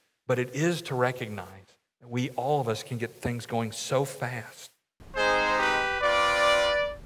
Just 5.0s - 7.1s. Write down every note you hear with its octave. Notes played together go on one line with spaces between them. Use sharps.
G#3 C4 D#4 G#4 C5
G4 B4
C4 F4 B4 D5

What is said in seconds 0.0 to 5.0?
but it is to recognize that we, all of us, can get things going so fast